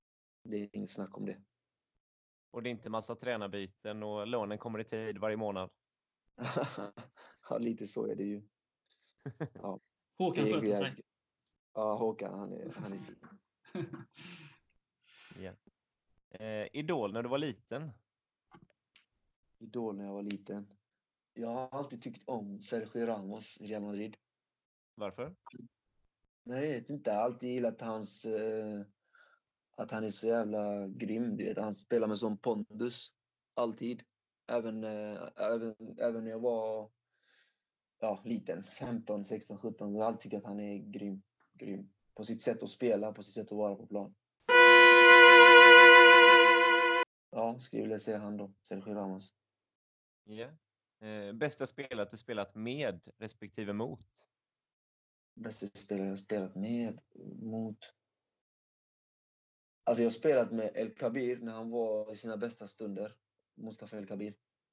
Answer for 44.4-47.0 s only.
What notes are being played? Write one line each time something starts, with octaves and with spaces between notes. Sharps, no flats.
F4 B4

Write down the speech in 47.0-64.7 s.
Ja, skulle vilja säga han då. Sergio Ramos. Ja. Eh, bästa spelare du spelat med respektive mot? Bästa spelare jag spelat med, mot... Alltså jag har spelat med El Kabir när han var i sina bästa stunder. Mustafa El Kabir.